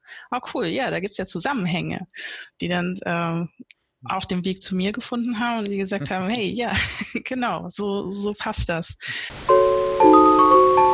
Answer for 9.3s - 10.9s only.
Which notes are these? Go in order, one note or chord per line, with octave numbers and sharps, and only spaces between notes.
F#4 A4 C#5 C6
D#4 F#4 A4 C5 A5
D#6
D#6
C#6
F#4 C5 C#6
A5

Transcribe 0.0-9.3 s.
oh cool, ja, da gibt's ja Zusammenhänge, die dann ähm, auch den Weg zu mir gefunden haben und die gesagt haben, hey, ja, genau, so, so passt das.